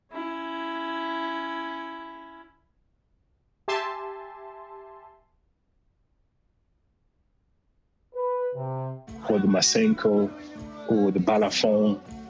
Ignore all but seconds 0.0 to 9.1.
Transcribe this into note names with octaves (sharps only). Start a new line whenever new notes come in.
C#4 E4
G4 E5 G#5 A5 C6
B4
C3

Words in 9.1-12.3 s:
or the masenko or the balafon.